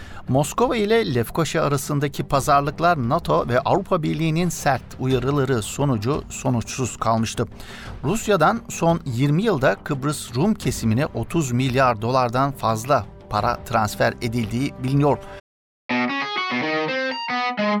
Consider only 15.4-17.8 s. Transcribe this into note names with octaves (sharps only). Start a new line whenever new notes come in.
B2
C#4
G#4
F#4
B2
D#3
C4
A#5
B3
G#3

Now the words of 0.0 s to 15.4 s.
Moskova ile Lefkoşa arasındaki pazarlıklar NATO ve Avrupa Birliği'nin sert uyarıları sonucu sonuçsuz kalmıştı. Rusya'dan son 20 yılda Kıbrıs Rum kesimine 30 milyar dolardan fazla para transfer edildiği biliniyor.